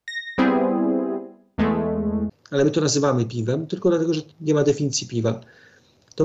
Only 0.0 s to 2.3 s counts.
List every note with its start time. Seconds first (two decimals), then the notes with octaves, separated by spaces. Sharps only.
0.08 A#6
0.38 G3 B3 C4 E4 G#4
1.58 E2 G#3 A3